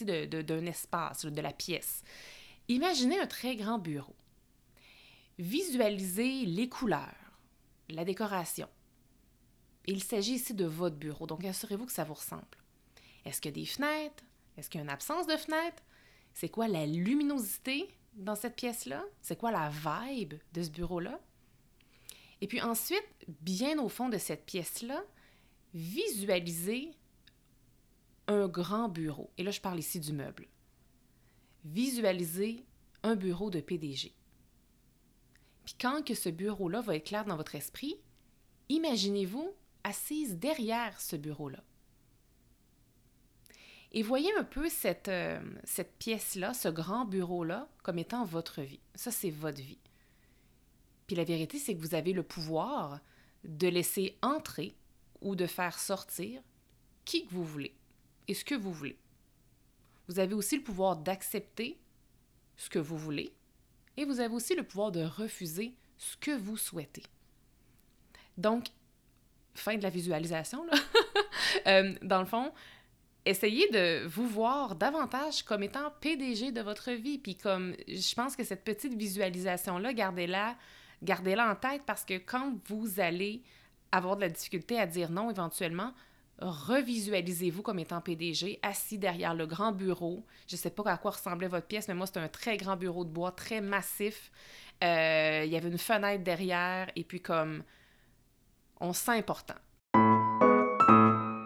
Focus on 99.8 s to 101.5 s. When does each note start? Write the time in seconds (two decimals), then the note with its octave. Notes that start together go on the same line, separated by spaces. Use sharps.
99.94 A2 B5
100.41 G#3 B3 C#6
100.80 E6
100.88 A2 D#6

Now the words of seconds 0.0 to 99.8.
d'un de, espace, de la pièce. Imaginez un très grand bureau. Visualisez les couleurs la décoration. Il s'agit ici de votre bureau, donc assurez-vous que ça vous ressemble. Est-ce qu'il y a des fenêtres? Est-ce qu'il y a une absence de fenêtres? C'est quoi la luminosité dans cette pièce-là? C'est quoi la vibe de ce bureau-là? Et puis ensuite, bien au fond de cette pièce-là, visualisez un grand bureau. Et là, je parle ici du meuble. Visualisez un bureau de PDG. Puis quand que ce bureau-là va être clair dans votre esprit, imaginez-vous assise derrière ce bureau-là. Et voyez un peu cette, euh, cette pièce-là, ce grand bureau-là, comme étant votre vie. Ça, c'est votre vie. Puis la vérité, c'est que vous avez le pouvoir de laisser entrer ou de faire sortir qui que vous voulez et ce que vous voulez. Vous avez aussi le pouvoir d'accepter ce que vous voulez et vous avez aussi le pouvoir de refuser ce que vous souhaitez. Donc, fin de la visualisation. Euh, dans le fond, essayez de vous voir davantage comme étant PDG de votre vie. Puis comme, je pense que cette petite visualisation-là, gardez-la, gardez-la en tête parce que quand vous allez avoir de la difficulté à dire non éventuellement, revisualisez-vous comme étant PDG, assis derrière le grand bureau. Je ne sais pas à quoi ressemblait votre pièce, mais moi, c'était un très grand bureau de bois, très massif. Euh, il y avait une fenêtre derrière, et puis comme on se sent important.